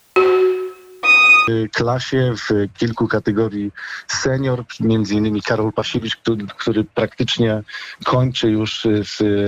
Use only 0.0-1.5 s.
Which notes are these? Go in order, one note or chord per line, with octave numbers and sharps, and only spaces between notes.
F#4
D#6